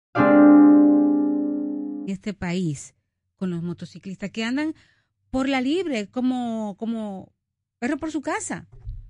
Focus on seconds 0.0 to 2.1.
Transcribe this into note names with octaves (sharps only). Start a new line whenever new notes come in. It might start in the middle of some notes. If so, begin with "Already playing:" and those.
G#3 C4 D4 G4 D5 F5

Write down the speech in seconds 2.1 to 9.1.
este país con los motociclistas que andan por la libre como, como perro por su casa?